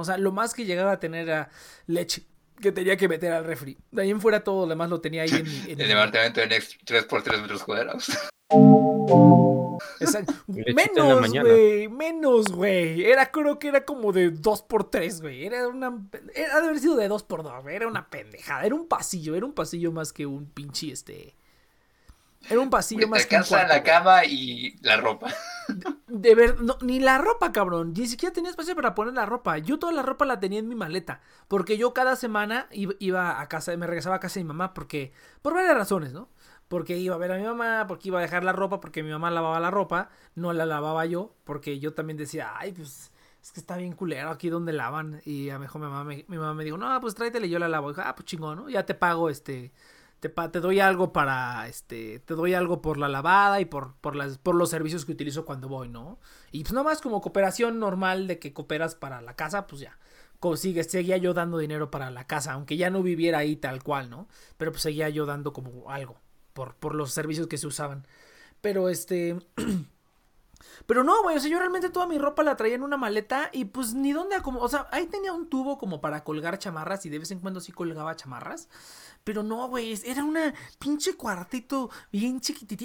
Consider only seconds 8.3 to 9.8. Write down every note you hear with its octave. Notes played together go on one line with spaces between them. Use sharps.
D3 G#3 C4
C3 F3 A#3 D4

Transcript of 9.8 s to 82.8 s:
Exacto. Lechita en la Menos, güey. Menos, güey. Era, creo que era como de 2x3, güey. Era una. Era de haber sido de 2x2, güey. Era una pendejada. Era un pasillo. Era un pasillo más que un pinche este. Era un pasillo Te más que un cuarto, la güey. cama y la ropa. De ver, no, ni la ropa, cabrón. Ni siquiera tenía espacio para poner la ropa. Yo toda la ropa la tenía en mi maleta. Porque yo cada semana iba, iba a casa, me regresaba a casa de mi mamá porque. Por varias razones, ¿no? Porque iba a ver a mi mamá, porque iba a dejar la ropa, porque mi mamá lavaba la ropa, no la lavaba yo, porque yo también decía, ay, pues es que está bien culero aquí donde lavan. Y a lo mejor mi mamá me, mi mamá me dijo, no, pues tráetela y yo la lavo. Y dije, ah, pues chingón, ¿no? Ya te pago este te, doy algo para este te doy algo por la lavada y por por las por los servicios que utilizo cuando voy no y pues nada más como cooperación normal de que cooperas para la casa pues ya. Consigues seguía yo dando dinero para la casa aunque ya no viviera ahí tal cual no pero pues seguía yo dando como algo por por los servicios que se usaban. Pero este Pero no, güey, o sea, yo realmente toda mi ropa la traía en una maleta y pues ni dónde como, o sea, ahí tenía un tubo como para colgar chamarras y de vez en cuando sí colgaba chamarras. Pero no, güey, era una pinche cuartito bien chiquitito.